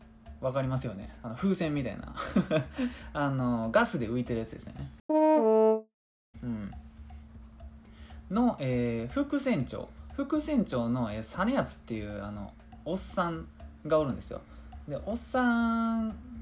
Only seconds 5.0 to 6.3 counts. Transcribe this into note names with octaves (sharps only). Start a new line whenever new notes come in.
D#4
A3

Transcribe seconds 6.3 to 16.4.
うん。の、えー、副船長副船長の、えー、実篤っていうあのおっさんがおるんですよ。でおっさん